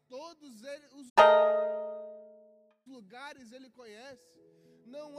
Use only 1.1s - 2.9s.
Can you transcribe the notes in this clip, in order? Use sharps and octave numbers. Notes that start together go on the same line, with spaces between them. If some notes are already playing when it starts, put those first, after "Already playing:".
A3 G#4 A#4 D#5